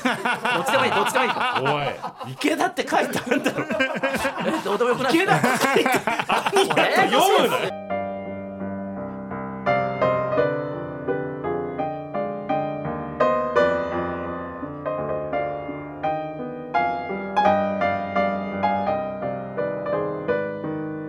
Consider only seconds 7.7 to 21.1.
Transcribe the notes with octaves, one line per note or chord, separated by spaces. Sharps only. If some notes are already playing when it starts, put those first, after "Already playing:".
Already playing: G2 D#5 G5
G2 D5 F5
G2
G2
C2
C2
C3 D5 F5
C3 C5 D#5
D#5
D3 B4 D5
F2
D3 G4 B4
F2 F4 G#4
D3 D#5 G5
G#3 D5 F5
D3 D#5 G5
D#2
B3 C5 D#5
F2 B4 D5
F2
F2
D3
C5 D#5
D2
C5 D#5
D3 D5 F5
D3
D#3 D#5 G5
B3
F2 F5 G#5
G3
G#5
G2 D#5 G5
G2 D5 F5
G2 D5 F5
G2
F5 G#5
C2 D#5 G5
C3 D5 F5
D#3 B4 D5
D5
D#3 G#4 C5
G#2 B4 D5
D#3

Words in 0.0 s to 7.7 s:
どっちでもいいどっちでもいいか。おい池田って書いてあるんだろえどうでもよくない池田って書いて兄これやって読むなよ。